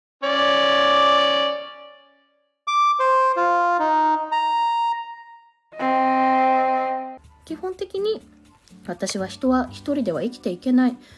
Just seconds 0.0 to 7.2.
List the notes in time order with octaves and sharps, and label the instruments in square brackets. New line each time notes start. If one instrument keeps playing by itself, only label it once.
[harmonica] C#4 D5
[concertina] D6
C5
F4
D#4
A#5
[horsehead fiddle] C4 D#5